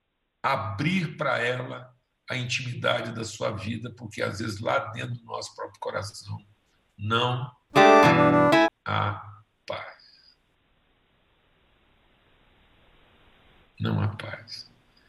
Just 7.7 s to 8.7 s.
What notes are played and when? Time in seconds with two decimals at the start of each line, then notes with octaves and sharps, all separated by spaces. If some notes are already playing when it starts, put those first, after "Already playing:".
7.76 G#3 A3 D4 G4 A5 D6
8.03 G2 B2 E3
8.17 D4
8.31 D4
8.52 A3 E4 G#5